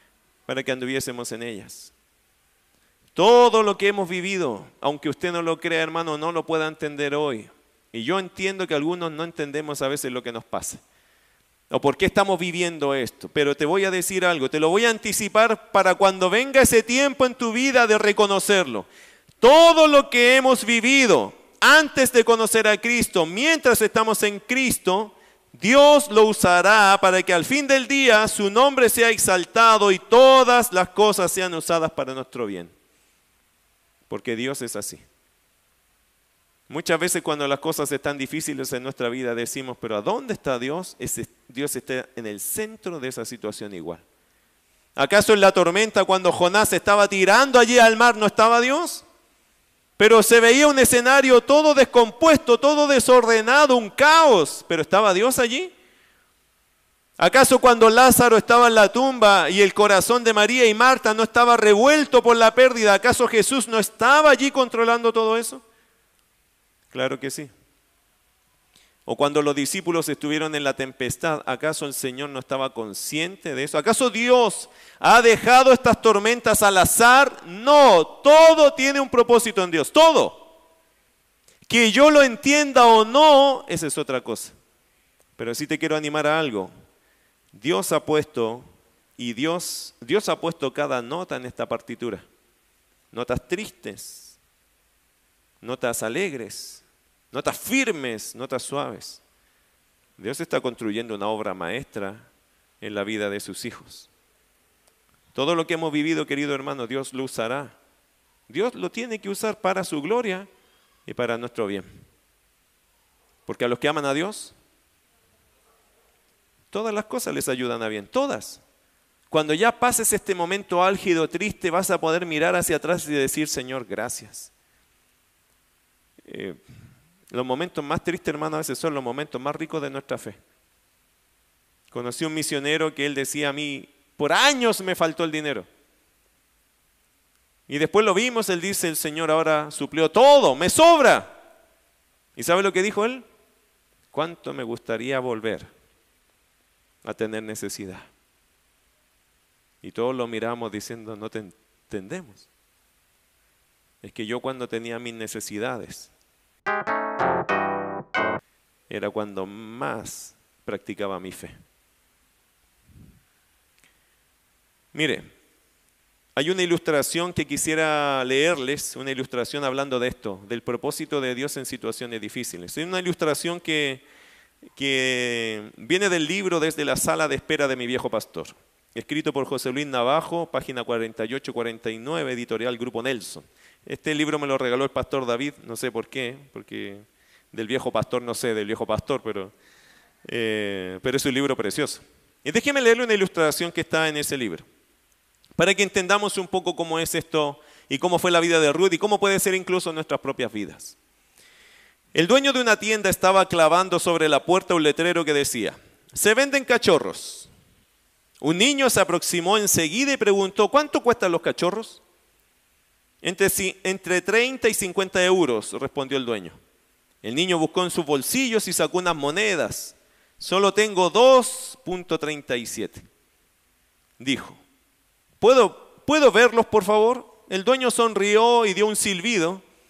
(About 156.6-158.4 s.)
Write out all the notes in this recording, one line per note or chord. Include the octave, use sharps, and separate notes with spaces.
G#3 G4
A3 C#4 D#4
F2 G#2 C3 F3 F#3
G2 E3 G3 F#4 D#5
F#2 A2 D#4 C5 F#5